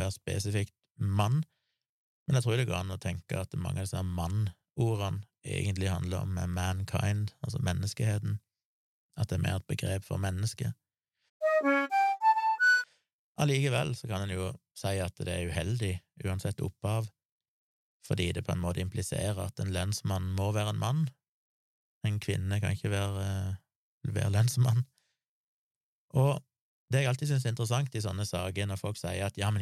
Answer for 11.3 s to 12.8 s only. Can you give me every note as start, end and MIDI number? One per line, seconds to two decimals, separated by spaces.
11.42 11.60 75
11.63 11.84 61
11.90 12.10 79
12.22 12.34 81
12.34 12.55 81
12.59 12.78 90